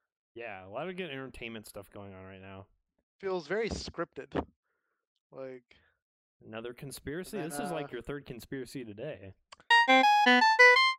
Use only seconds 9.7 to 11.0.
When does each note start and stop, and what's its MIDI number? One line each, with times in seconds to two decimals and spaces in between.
9.71 9.82 82
9.88 10.00 60
10.03 10.23 80
10.26 10.39 59
10.41 10.54 81
10.59 10.74 71
10.76 10.90 84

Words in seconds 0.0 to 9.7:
yeah, a lot of good entertainment stuff going on right now. Feels very scripted. Like Another conspiracy. then, this is uh, like your third conspiracy today.